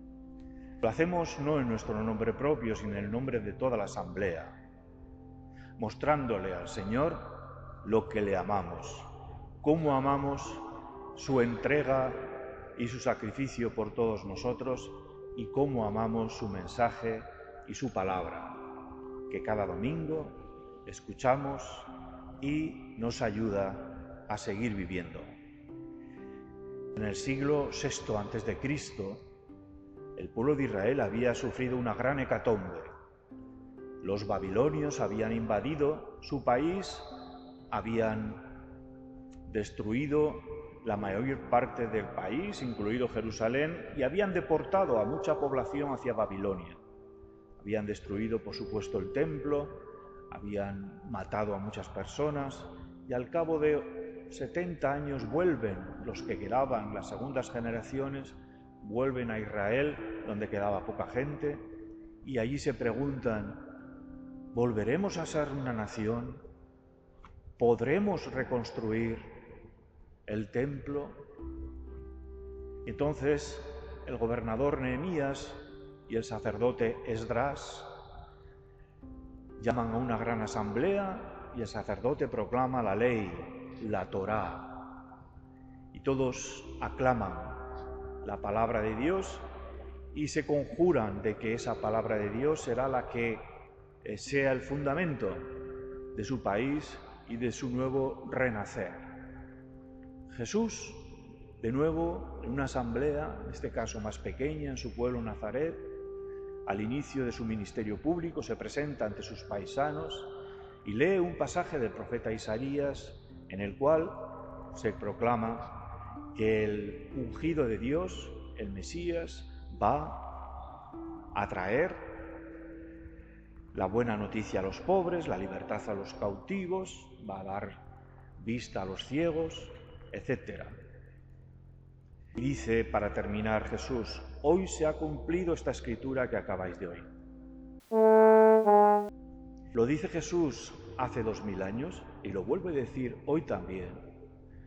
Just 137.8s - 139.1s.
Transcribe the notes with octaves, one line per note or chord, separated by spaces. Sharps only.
A3
G#3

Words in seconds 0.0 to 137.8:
Lo hacemos no en nuestro nombre propio, sino en el nombre de toda la asamblea, mostrándole al Señor lo que le amamos, cómo amamos su entrega y su sacrificio por todos nosotros y cómo amamos su mensaje y su palabra, que cada domingo escuchamos y nos ayuda a seguir viviendo. En el siglo VI Cristo, el pueblo de Israel había sufrido una gran hecatombe. Los babilonios habían invadido su país, habían destruido la mayor parte del país, incluido Jerusalén, y habían deportado a mucha población hacia Babilonia. Habían destruido, por supuesto, el templo, habían matado a muchas personas, y al cabo de 70 años vuelven los que quedaban, las segundas generaciones, vuelven a Israel, donde quedaba poca gente, y allí se preguntan, ¿volveremos a ser una nación? ¿Podremos reconstruir el templo. Entonces el gobernador Nehemías y el sacerdote Esdras llaman a una gran asamblea y el sacerdote proclama la ley, la Torá. Y todos aclaman la palabra de Dios y se conjuran de que esa palabra de Dios será la que eh, sea el fundamento de su país y de su nuevo renacer. Jesús, de nuevo, en una asamblea, en este caso más pequeña, en su pueblo Nazaret, al inicio de su ministerio público, se presenta ante sus paisanos y lee un pasaje del profeta Isaías en el cual se proclama que el ungido de Dios, el Mesías, va a traer la buena noticia a los pobres, la libertad a los cautivos, va a dar vista a los ciegos, etc. Dice para terminar Jesús, hoy se ha cumplido esta escritura que acabáis de oír.